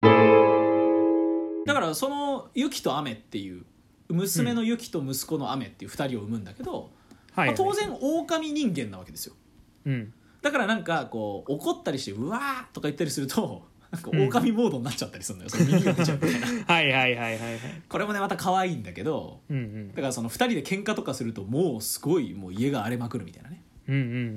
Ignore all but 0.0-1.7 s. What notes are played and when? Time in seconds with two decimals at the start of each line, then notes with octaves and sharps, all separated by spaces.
0.03 E4 G#4 A4 C5 D5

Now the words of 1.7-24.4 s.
だからそのユキとアメっていう 娘のユキと息子のアメっていう2人を産むんだけど、はい。まあ、当然狼人間なわけですよ。うん。だからなんかこう怒ったりして「うわー」とか言ったりするとなんか狼モードになっちゃったりするのよ、その耳が出ちゃうみたいなはいはいはいはいはい。これもねまた可愛いんだけどうんうん。だからその2人で喧嘩とかするともうすごいもう家が荒れまくるみたいなね。うんうんう